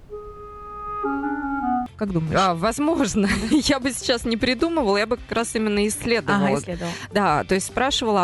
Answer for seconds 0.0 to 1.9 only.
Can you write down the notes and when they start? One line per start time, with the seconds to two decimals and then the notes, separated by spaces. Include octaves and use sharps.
0.11 G#4
1.05 C#4
1.24 D4
1.42 C#4
1.61 B3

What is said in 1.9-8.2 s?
как думаешь? А, возможно. я бы сейчас не придумывала, я бы как раз именно исследовала. Ага, исследовал. Да, то есть спрашивала,